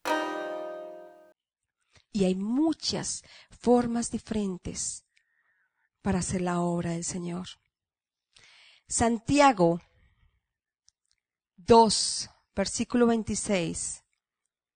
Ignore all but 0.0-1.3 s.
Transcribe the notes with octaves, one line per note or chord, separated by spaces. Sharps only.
F3 G3 D#4